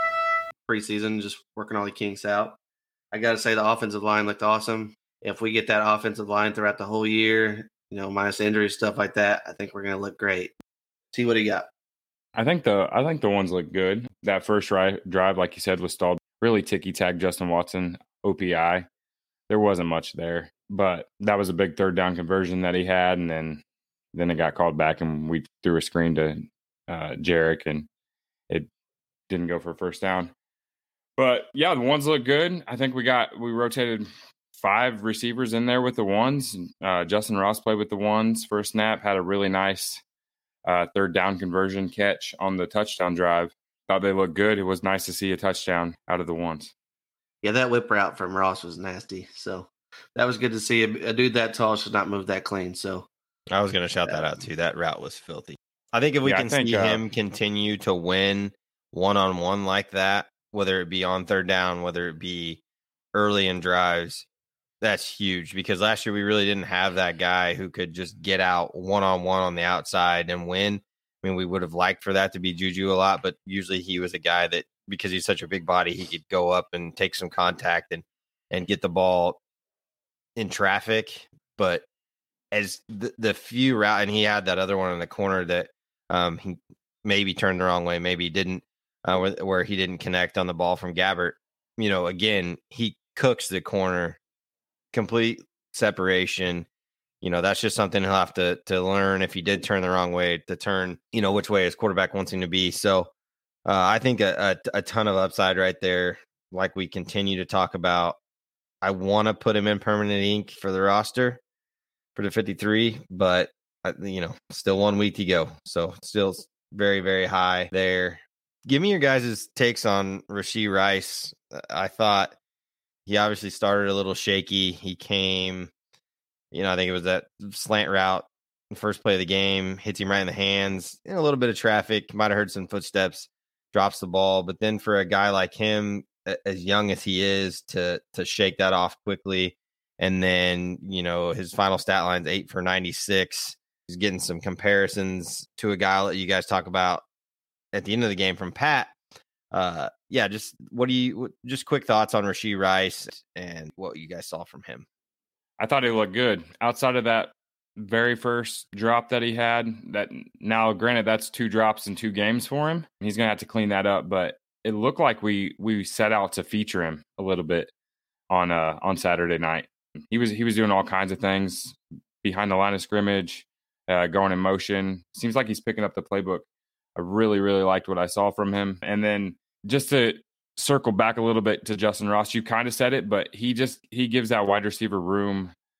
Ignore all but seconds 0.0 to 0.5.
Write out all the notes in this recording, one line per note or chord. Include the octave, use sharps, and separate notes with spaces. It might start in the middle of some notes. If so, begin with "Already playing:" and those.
Already playing: E5